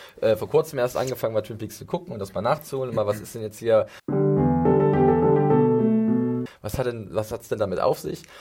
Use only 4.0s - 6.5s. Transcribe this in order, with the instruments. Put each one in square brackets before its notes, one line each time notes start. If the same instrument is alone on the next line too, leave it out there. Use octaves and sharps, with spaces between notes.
[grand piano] D3 G3
E2
D3 G3 A4
A4
E2 G4
A4
D3 G3 A4
G4
B2 A4
A3
B2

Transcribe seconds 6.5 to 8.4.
was hat denn, was hat's denn damit auf sich?